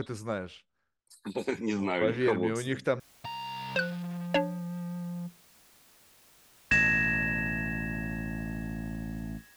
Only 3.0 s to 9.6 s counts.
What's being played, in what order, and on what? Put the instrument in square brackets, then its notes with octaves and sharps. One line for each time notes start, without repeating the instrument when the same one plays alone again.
[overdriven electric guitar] C2 A#5
[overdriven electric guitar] F3 [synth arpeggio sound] C5 F#6
[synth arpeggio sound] D4 C#5
[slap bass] A1 B2 [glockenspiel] G#6 A#6 E7